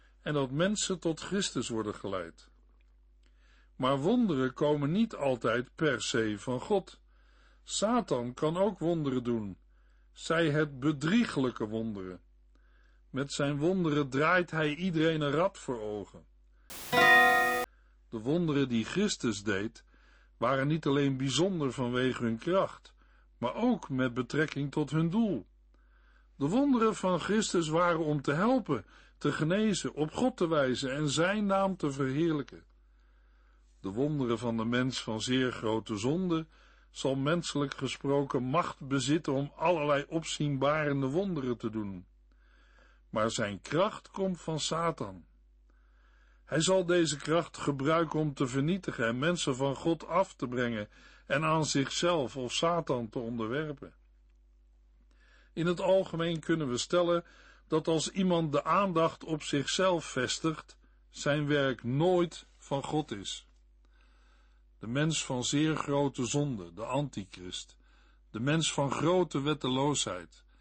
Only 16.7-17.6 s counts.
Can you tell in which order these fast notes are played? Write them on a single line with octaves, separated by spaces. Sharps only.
B3 F4 D#5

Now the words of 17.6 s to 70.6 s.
De wonderen die Christus deed, waren niet alleen bijzonder vanwege hun kracht, maar ook met betrekking tot hun doel. De wonderen van Christus waren om te helpen, te genezen, op God te wijzen en zijn naam te verheerlijken. De wonderen van de mens van zeer grote zonde zal menselijk gesproken macht bezitten om allerlei opzienbarende wonderen te doen maar zijn kracht komt van Satan. Hij zal deze kracht gebruiken om te vernietigen en mensen van God af te brengen en aan zichzelf of Satan te onderwerpen. In het algemeen kunnen we stellen dat als iemand de aandacht op zichzelf vestigt, zijn werk nooit van God is. De mens van zeer grote zonde, de antichrist, de mens van grote wetteloosheid,